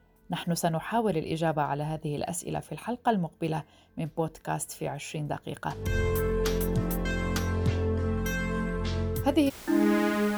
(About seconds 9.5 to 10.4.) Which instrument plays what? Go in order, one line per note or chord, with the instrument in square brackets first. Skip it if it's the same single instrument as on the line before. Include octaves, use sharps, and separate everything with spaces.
[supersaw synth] G#3 [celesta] D4 E4